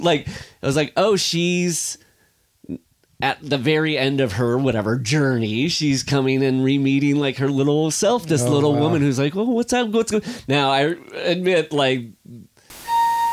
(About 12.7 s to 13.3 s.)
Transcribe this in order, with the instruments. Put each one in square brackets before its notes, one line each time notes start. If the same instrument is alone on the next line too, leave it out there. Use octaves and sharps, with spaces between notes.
[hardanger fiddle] A#5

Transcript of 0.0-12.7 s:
Like I was like, oh, she's at the very end of her whatever journey, she's coming and re-meeting like her little self, this Oh, little wow. woman who's like, oh, what's up? What's going? Now I admit, like.